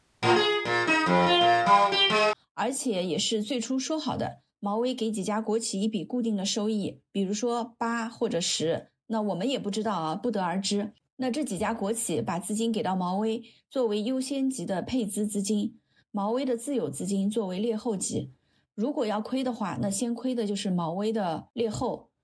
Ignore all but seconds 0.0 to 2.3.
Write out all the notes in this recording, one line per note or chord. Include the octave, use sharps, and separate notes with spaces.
A2
G#4
A#2
D#4
F2
F4
A#2
G3
G4
G#3